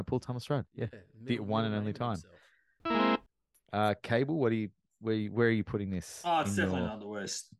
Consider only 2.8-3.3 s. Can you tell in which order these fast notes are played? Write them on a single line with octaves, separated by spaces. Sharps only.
E4 A#3 G#3 C4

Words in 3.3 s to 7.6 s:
Uh, Cable. What do you, where, you- where are you putting this? Oh, it's definitely your- not the worst